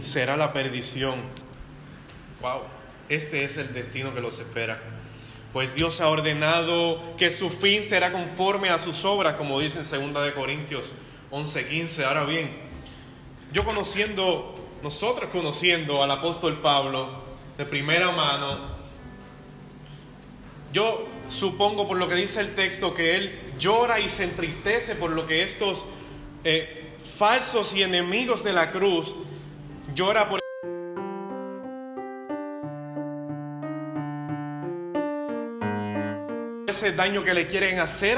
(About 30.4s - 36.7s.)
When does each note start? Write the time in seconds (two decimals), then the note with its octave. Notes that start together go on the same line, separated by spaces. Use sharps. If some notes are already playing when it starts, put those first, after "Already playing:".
Already playing: C5
30.63 F3
30.96 G3
31.30 C4
31.63 C4
31.97 G4
32.29 D4
32.63 D3
32.96 D4
33.29 D3
33.62 D#4
33.95 D3
34.29 D3
34.62 F3
34.95 D4
35.29 A#3
35.61 G#2
35.95 D4
36.29 A#3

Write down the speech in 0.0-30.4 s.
será la perdición. Wow, este es el destino que los espera. Pues Dios ha ordenado que su fin será conforme a sus obras, como dice en 2 de Corintios 11:15. Ahora bien, yo conociendo, nosotros conociendo al apóstol Pablo de primera mano, yo supongo por lo que dice el texto que él llora y se entristece por lo que estos eh, falsos y enemigos de la cruz llora por